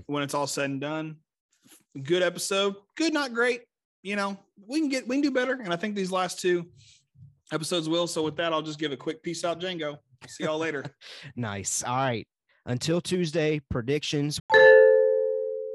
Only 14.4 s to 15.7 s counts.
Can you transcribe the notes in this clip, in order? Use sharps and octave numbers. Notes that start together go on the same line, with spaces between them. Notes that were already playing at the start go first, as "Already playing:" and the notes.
A4 C5 A5